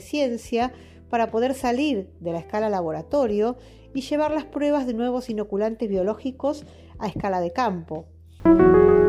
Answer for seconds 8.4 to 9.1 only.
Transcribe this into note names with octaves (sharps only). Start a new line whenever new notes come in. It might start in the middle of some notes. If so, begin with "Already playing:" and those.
F#3 E4
E2 F#4
E2 G#4
G#4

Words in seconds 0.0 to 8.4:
ciencia para poder salir de la escala laboratorio y llevar las pruebas de nuevos inoculantes biológicos a escala de campo.